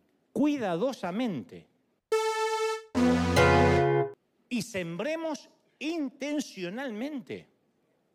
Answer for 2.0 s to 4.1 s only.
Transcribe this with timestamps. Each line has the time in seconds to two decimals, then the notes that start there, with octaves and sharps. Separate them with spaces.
2.12 A4
2.95 F2 B3
3.36 C#3 F4 B4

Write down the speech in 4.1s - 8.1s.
y sembremos intencionalmente.